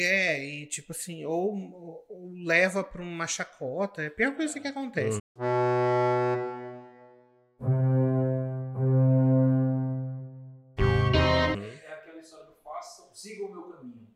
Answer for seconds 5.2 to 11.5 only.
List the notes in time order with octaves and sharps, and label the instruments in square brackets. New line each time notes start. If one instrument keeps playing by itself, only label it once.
[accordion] B2
[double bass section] C3
C3
[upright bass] D#2 C3 [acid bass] G#2 [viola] G4 C#6
[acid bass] E2 [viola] C4 C6 [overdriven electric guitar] D#4